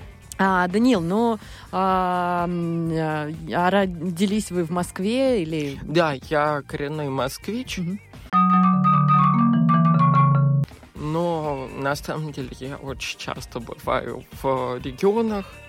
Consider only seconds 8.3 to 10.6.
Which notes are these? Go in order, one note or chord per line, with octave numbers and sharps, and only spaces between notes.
F#3 D#6
F#3 D#6
D6
D3
D#6
D3 D6
F#3 D#6
C#6
D6
A#3 D6
E3
D6
E3
D6
C#3
C#6
C#3 C#6
C#3